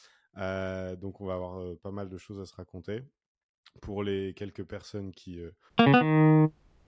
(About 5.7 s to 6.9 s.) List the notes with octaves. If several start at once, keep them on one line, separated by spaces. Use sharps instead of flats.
A#3
C#3
B3
D#3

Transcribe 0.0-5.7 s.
Euh, donc on va avoir pas mal de choses à se raconter. Pour les quelques personnes qui